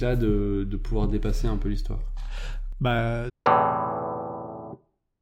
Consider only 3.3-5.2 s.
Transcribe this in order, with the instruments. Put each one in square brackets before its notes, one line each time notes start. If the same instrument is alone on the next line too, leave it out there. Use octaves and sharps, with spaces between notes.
[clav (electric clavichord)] B1 E2 A2 C3 E3